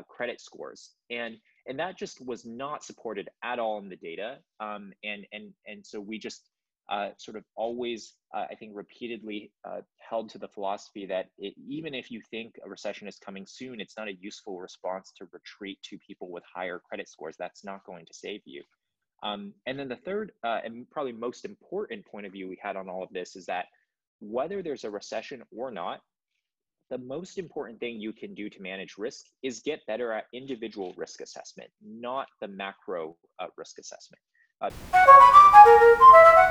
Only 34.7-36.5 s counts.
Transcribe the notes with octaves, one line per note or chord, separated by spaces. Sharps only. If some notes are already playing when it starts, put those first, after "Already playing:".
F#5
C#5
B5
D6
G#5
A#4
A#4
C6
E5
E5
F#5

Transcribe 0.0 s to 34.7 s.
credit scores. And and that just was not supported at all in the data. Um, and and and so we just uh, sort of always, uh, I think, repeatedly uh, held to the philosophy that it, even if you think a recession is coming soon, it's not a useful response to retreat to people with higher credit scores. That's not going to save you. Um, and then the third uh, and probably most important point of view we had on all of this is that whether there's a recession or not, the most important thing you can do to manage risk is get better at individual risk assessment, not the macro uh, risk assessment. Uh,